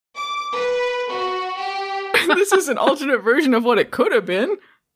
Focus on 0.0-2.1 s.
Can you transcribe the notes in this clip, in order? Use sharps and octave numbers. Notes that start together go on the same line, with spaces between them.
D6
B4
F#4
G4